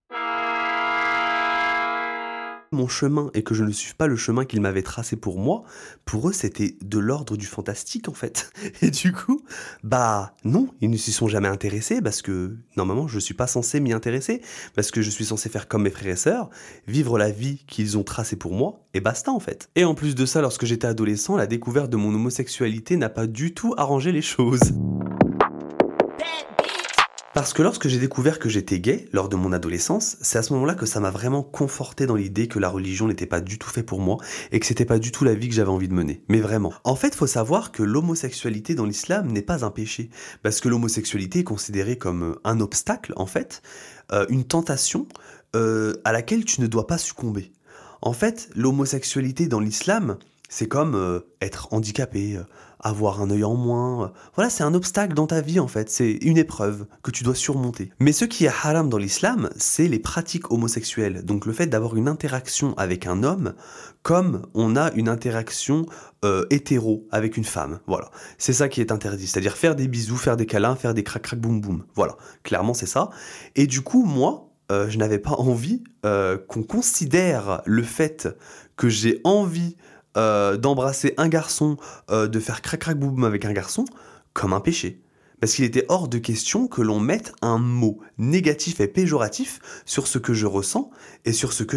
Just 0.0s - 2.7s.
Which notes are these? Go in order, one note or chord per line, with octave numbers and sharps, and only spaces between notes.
A#3 E4 G#4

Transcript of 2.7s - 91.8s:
mon chemin et que je ne suive pas le chemin qu'ils m'avaient tracé pour moi, pour eux, c'était de l'ordre du fantastique en fait. Et du coup, bah non, ils ne s'y sont jamais intéressés parce que normalement, je suis pas censé m'y intéresser parce que je suis censé faire comme mes frères et sœurs, vivre la vie qu'ils ont tracée pour moi et basta en fait. Et en plus de ça, lorsque j'étais adolescent, la découverte de mon homosexualité n'a pas du tout arrangé les choses. Parce que lorsque j'ai découvert que j'étais gay lors de mon adolescence, c'est à ce moment-là que ça m'a vraiment conforté dans l'idée que la religion n'était pas du tout fait pour moi et que c'était pas du tout la vie que j'avais envie de mener. Mais vraiment. En fait, faut savoir que l'homosexualité dans l'islam n'est pas un péché. Parce que l'homosexualité est considérée comme un obstacle, en fait, euh, une tentation euh, à laquelle tu ne dois pas succomber. En fait, l'homosexualité dans l'islam, c'est comme euh, être handicapé, euh, avoir un œil en moins. euh, voilà, c'est un obstacle dans ta vie en fait, c'est une épreuve que tu dois surmonter. Mais ce qui est haram dans l'islam, c'est les pratiques homosexuelles. Donc le fait d'avoir une interaction avec un homme comme on a une interaction hétéro avec une femme. Voilà, c'est ça qui est interdit, c'est-à-dire faire des bisous, faire des câlins, faire des crac crac boum boum. Voilà, clairement c'est ça. Et du coup, moi, euh, je n'avais pas envie euh, qu'on considère le fait que j'ai envie euh, d'embrasser un garçon, de faire crac crac boum avec un garçon, comme un péché. Parce qu'il était hors de question que l'on mette un mot négatif et péjoratif sur ce que je ressens et sur ce que